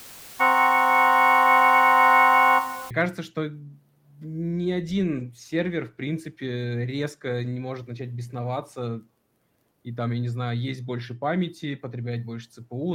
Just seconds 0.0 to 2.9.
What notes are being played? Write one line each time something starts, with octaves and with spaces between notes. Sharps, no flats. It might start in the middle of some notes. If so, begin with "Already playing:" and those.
C4 F#5 A#5 C#6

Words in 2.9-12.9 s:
кажется, что ни один сервер, в принципе, резко не может начать бесноваться и там, я не знаю, есть больше памяти, потреблять больше ЦПУ.